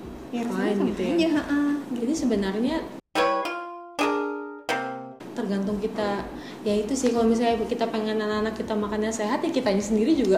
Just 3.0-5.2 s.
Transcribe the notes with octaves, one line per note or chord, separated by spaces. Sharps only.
G3 E4 B4 C#5
F4
D4 G#4 A#4
C3 A#3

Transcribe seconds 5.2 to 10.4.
tergantung kita ya itu sih kalau misalnya kita pengen anak-anak kita makannya sehat ya kitanya sendiri juga